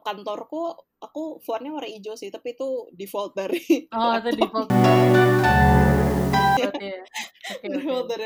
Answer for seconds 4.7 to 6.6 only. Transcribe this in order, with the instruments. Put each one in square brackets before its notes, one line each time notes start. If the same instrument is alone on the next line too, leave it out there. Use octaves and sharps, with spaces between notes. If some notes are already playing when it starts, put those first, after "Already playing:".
Already playing: [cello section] B2 G3 D4 F#4
[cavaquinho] C#5 E5
D5 F#5
G5
[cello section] D2 C#3 F#3 [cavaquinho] F#5 A5
[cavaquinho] G5 B5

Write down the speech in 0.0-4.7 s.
kantorku aku fontnya warna hijau sih tapi itu default dari Oh, itu default